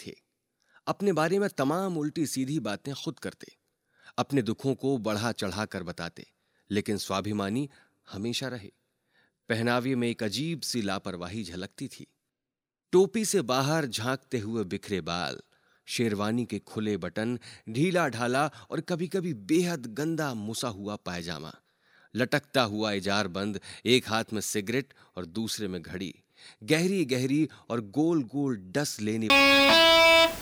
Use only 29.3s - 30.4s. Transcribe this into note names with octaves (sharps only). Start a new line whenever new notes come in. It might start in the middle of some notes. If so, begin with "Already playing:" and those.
Already playing: C#4
E4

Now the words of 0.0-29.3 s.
थे। अपने बारे में तमाम उल्टी सीधी बातें खुद करते। अपने दुखों को बढ़ा चढ़ा कर बताते। लेकिन स्वाभिमानी हमेशा रहे। पहनावे में एक अजीब सी लापरवाही झलकती थी। टोपी से बाहर झांकते हुए बिखरे बाल, शेरवानी के खुले बटन ढीला ढाला और कभी कभी बेहद गंदा मुसा हुआ पायजामा। लटकता हुआ इजार बंद, एक हाथ में सिगरेट और दूसरे में घड़ी। गहरी गहरी और गोल गोल डस लेने